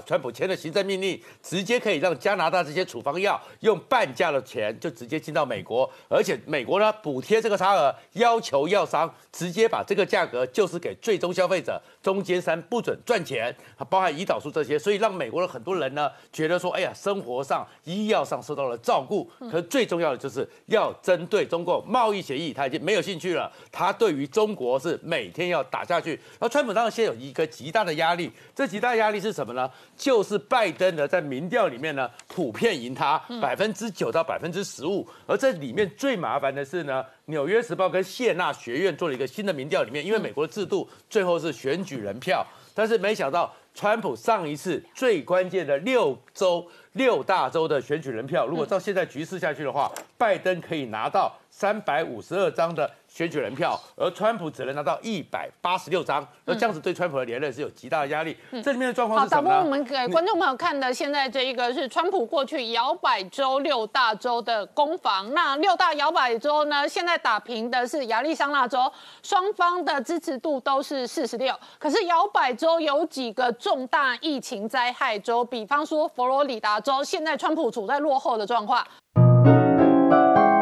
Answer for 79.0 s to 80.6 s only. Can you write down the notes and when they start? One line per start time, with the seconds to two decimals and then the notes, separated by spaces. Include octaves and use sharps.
79.16 B2 F3 A#3
79.44 C#4 D#4 F#4 A4 F5 A#5
79.78 E4 G4 C5 G#5
80.10 D5 E5 F#5 D6 E6
80.35 G#3 G5 C6 C#6 C7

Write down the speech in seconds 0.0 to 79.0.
川普签了行政命令，直接可以让加拿大这些处方药用半价的钱就直接进到美国，而且美国呢补贴这个差额，要求药商直接把这个价格就是给最终消费者，中间商不准赚钱，包含胰岛素这些，所以让美国的很多人呢觉得说，哎呀，生活上、医药上受到了照顾。可是最重要的就是要针对中共贸易协议，他已经没有兴趣了，他对。于中国是每天要打下去，然后川普当然现在有一个极大的压力，这极大压力是什么呢？就是拜登呢在民调里面呢普遍赢他百分之九到百分之十五，而这里面最麻烦的是呢，纽约时报跟谢纳学院做了一个新的民调，里面因为美国的制度最后是选举人票，但是没想到川普上一次最关键的六州六大州的选举人票，如果照现在局势下去的话，拜登可以拿到三百五十二张的。选举人票，而川普只能拿到一百八十六张，那这样子对川普的连任是有极大的压力。这里面的状况是什么呢？好，我们给观众朋友看的，现在这一个是川普过去摇摆州六大州的攻防。那六大摇摆州呢，现在打平的是亚利桑那州，双方的支持度都是四十六。可是摇摆州有几个重大疫情灾害州，比方说佛罗里达州，现在川普处在落后的状况，